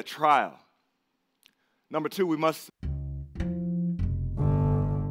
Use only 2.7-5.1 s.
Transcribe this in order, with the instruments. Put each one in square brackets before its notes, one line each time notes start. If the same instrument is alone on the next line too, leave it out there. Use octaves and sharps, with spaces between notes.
[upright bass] C#2
E2 F3
F1 B2
[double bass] G1 D3